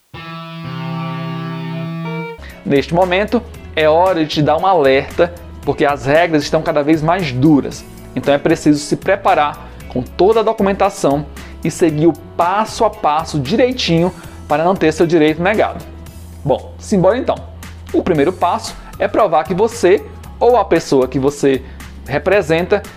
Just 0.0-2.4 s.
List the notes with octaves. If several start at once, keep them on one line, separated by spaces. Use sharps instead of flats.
E3
C3
A#4